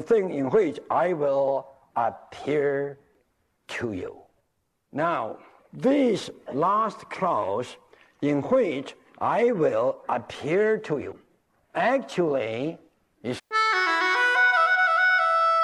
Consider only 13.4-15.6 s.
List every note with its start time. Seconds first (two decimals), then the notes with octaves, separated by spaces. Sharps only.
13.52 A4
13.73 F#4
13.86 E4
14.01 F#4
14.15 B4
14.36 F#5
14.52 F#5
14.56 E5
14.67 F#5
14.77 F#5
14.87 E5
14.98 F#5
15.19 E5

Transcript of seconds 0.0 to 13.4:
thing in which I will appear to you. Now, this last clause, in which I will appear to you, actually is